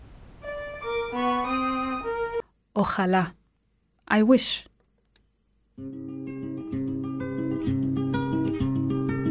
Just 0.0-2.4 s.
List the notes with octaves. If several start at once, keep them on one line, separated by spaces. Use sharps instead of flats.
D5
A#4 D6
B3 C#6
C4 D#6
A#4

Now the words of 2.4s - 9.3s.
Ojalá. I wish.